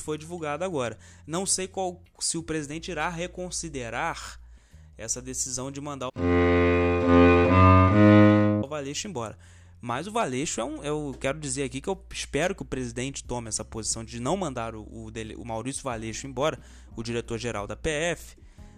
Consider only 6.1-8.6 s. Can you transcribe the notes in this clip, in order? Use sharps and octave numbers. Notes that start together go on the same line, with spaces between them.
F2
F2
F#2
G#2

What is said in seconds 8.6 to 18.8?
o Valeixo embora. Mas o Valeixo é um. Eu quero dizer aqui que eu espero que o presidente tome essa posição de não mandar o, o, dele, o Maurício Valeixo embora, o diretor-geral da PF,